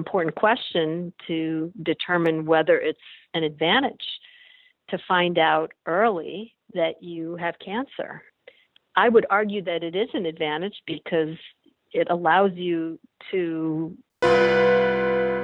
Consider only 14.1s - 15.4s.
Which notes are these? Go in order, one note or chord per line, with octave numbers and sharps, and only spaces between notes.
C2 F4 B4